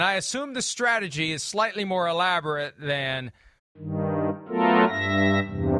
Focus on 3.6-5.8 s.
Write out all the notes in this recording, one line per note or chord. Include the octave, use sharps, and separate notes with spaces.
G2 D#3
F#3 A3 B3 F4 A4 A#4
G2 E5 A#6
E2 G2 C3